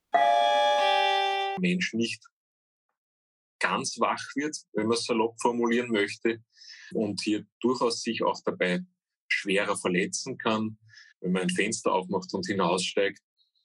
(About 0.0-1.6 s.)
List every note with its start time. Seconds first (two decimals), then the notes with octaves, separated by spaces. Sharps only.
0.14 D5 F5 G#5
0.78 G4